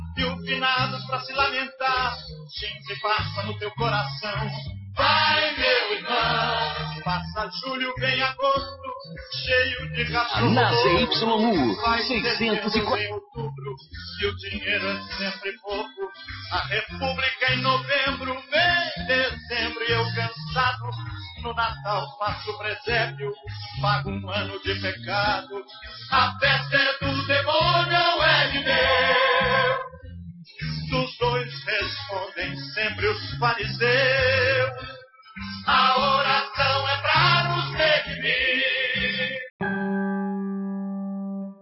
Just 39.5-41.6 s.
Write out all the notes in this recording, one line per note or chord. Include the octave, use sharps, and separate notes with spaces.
G3 G#5 G6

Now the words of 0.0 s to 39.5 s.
E o pra se lamentar. E Páscoa no teu coração. Vai, meu irmão, passa julho, vem agosto, cheio de cachorro. Na ZYU, Vai 604. setembro, vem outubro, e o dinheiro é sempre pouco. A república em novembro, vem dezembro, e eu cansado. No Natal faço presépio, pago um ano de pecado. A festa é do demônio, ou é de Deus. Dos dois respondem sempre os fariseus. A oração é pra nos redimir.